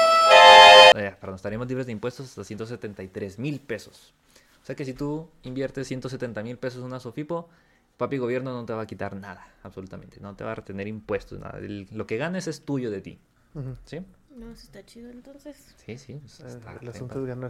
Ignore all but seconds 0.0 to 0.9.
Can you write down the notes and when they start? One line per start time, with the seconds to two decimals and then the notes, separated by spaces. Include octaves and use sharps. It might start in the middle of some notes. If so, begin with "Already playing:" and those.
Already playing: E5
0.29 G#4 C5 D#5 F5 A5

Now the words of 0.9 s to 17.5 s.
eh, perdón, estaríamos libres de impuestos hasta 173 mil pesos. O sea que si tú inviertes 170 mil pesos en una Sofipo, papi gobierno no te va a quitar nada, absolutamente. No te va a retener impuestos, nada. El- lo que ganes es tuyo de ti. ¿Sí? No, eso está chido entonces. Sí, sí. pues, Eh, está el asunto es ganar